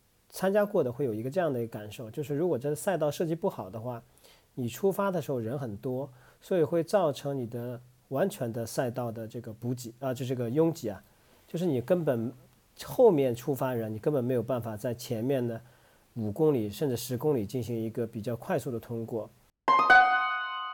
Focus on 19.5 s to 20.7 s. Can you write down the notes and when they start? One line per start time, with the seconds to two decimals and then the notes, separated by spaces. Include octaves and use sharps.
19.68 C6
19.79 D#6
19.90 F#5